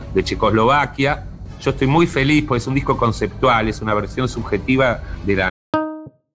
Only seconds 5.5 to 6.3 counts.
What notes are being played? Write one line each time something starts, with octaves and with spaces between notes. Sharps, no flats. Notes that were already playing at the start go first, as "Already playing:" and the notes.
D#4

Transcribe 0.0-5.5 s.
de Checoslovaquia. Yo estoy muy feliz porque es un disco conceptual, es una versión subjetiva de la